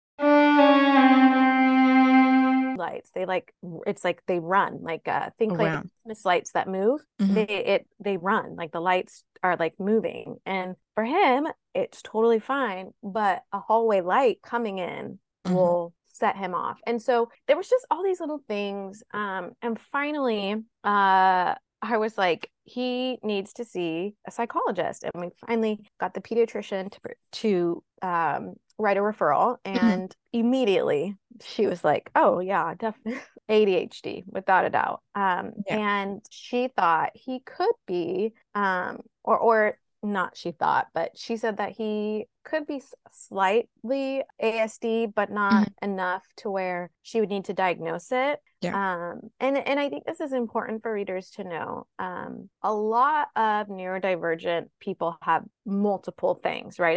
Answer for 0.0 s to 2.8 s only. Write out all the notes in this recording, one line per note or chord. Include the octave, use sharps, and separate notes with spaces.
D4
C#4
C4
C4